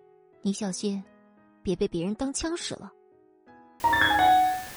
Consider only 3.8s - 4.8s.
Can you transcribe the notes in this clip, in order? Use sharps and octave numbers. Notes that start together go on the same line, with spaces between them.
A#5
A6
G#6
G#5
F#5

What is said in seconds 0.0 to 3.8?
你小心，别被别人当枪使了。